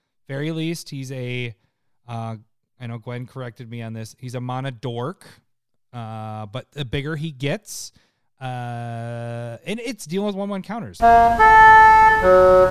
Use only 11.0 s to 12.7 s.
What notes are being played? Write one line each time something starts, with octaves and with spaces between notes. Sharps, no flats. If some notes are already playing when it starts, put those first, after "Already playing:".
A#3
A4
F#3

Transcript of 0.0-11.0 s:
very least, he's a. Uh, I know Gwen corrected me on this. He's a mana dork, uh, but the bigger he gets, uh, and it's dealing with one-one counters.